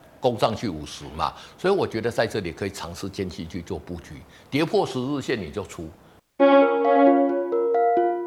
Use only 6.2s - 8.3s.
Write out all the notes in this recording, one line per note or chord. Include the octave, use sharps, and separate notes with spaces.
C#4 F4
A#4
C#4 F5
F4
F4
A#4
F5
F4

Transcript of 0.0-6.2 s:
攻上去五十嘛，所以我觉得在这里可以尝试间期去做布局，跌破十日线你就出，